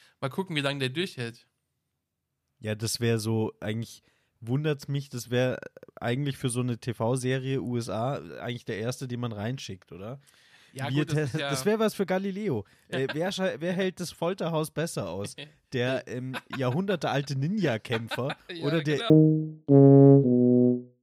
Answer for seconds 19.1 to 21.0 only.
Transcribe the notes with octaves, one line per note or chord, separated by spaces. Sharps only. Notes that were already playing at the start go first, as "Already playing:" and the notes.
Already playing: D#3
C#3
B2